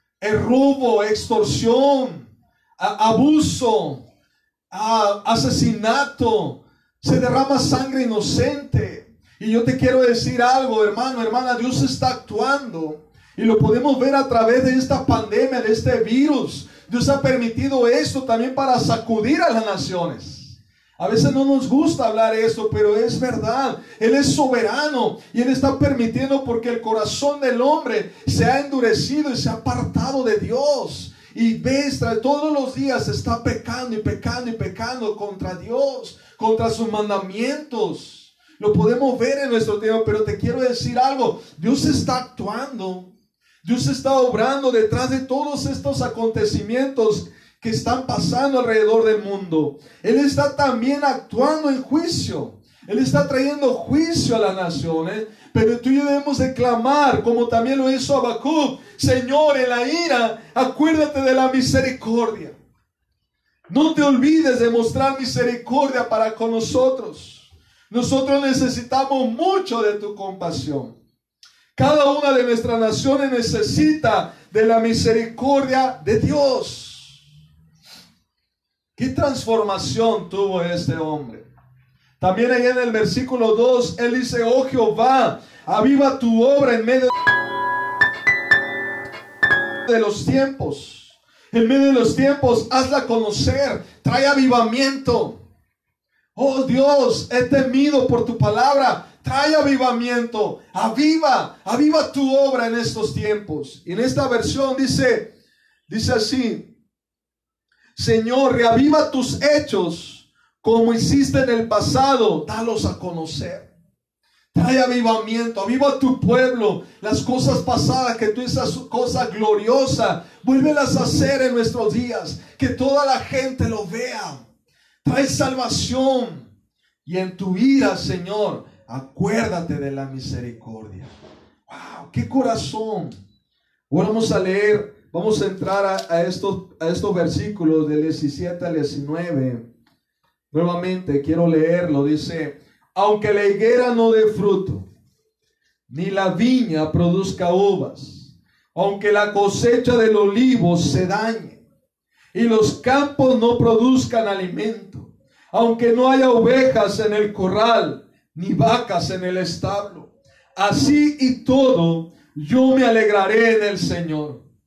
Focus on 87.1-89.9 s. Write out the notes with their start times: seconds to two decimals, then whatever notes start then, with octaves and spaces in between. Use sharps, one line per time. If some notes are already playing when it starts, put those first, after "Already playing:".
Already playing: B5
87.27 G#6
88.01 A6
88.27 B6
88.51 A6
89.43 A6
89.51 G#6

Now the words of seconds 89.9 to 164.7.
de los tiempos. En medio de los tiempos, hazla conocer, trae avivamiento. Oh Dios, he temido por tu palabra, trae avivamiento, aviva, aviva tu obra en estos tiempos. Y en esta versión dice, dice así, Señor, reaviva tus hechos como hiciste en el pasado, dalos a conocer. Trae avivamiento, aviva tu pueblo. Las cosas pasadas, que tú esas cosas gloriosas, vuélvelas a hacer en nuestros días. Que toda la gente lo vea. Trae salvación. Y en tu ira, Señor, acuérdate de la misericordia. ¡Wow! ¡Qué corazón! Ahora vamos a leer, vamos a entrar a, a estos, a estos versículos del 17 al 19. Nuevamente quiero leerlo, dice, aunque la higuera no dé fruto, ni la viña produzca uvas, aunque la cosecha del olivo se dañe, y los campos no produzcan alimento, aunque no haya ovejas en el corral, ni vacas en el establo, así y todo, yo me alegraré en el Señor,